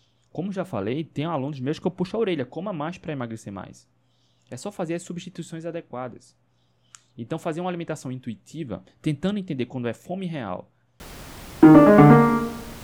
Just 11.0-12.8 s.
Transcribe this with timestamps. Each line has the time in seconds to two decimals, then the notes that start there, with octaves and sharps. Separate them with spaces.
11.63 D#3
11.74 D4
11.86 G#3
11.98 D3
12.10 A#3